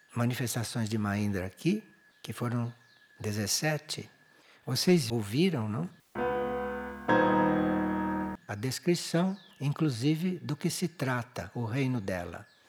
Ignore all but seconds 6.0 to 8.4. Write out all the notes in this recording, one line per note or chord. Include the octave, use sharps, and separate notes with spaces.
C#2 B3
D#1 D#3 B3 C5 A#5 G#6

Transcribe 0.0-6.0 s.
manifestações de Mahindra aqui, que foram 17, vocês ouviram, não?